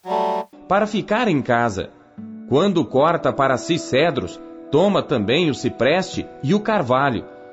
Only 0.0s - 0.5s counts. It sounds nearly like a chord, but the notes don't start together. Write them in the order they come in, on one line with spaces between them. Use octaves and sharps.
F#3 G3 A3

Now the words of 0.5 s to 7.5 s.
para ficar em casa. Quando corta para si cedros, toma também o cipreste e o carvalho.